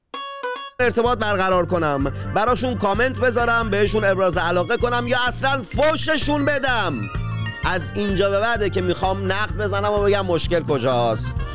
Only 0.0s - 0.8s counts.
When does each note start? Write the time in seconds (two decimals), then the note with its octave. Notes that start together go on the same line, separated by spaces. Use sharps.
0.14 C#5
0.43 B4
0.56 C#5